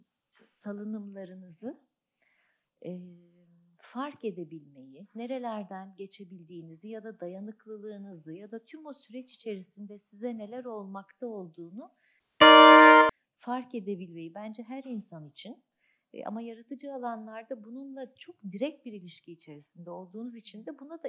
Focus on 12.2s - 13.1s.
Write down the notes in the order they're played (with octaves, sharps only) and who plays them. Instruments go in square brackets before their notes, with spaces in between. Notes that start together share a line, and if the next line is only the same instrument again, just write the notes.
[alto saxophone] D#4 [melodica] A#4 C6 [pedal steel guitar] D5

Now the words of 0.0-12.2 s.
salınımlarınızı e, fark edebilmeyi, nerelerden geçebildiğinizi ya da dayanıklılığınızı ya da tüm o süreç içerisinde size neler olmakta olduğunu